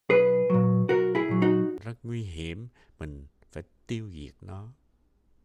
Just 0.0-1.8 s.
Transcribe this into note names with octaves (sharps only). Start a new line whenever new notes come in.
B1 G#4 B4
A#2 F#3
B1 F#4 A#4
E4 G#4
A#2 F#3
D#4 F#4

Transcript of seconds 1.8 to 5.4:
rất nguy hiểm, mình phải tiêu diệt nó.